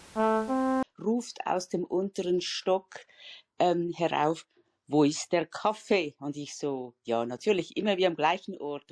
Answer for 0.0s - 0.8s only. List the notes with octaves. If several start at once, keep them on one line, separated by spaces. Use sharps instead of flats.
A3
C4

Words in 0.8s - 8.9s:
ruft aus dem unteren Stock ähm, herauf, wo ist der Kaffee? Und ich so, ja, natürlich immer wie am gleichen Ort.